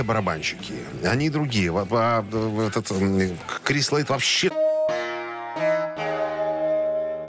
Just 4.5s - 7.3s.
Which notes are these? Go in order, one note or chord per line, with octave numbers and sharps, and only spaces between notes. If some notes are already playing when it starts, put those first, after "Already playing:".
D#4
A#2 A#3 F4
E3 D#4
D#2 G#3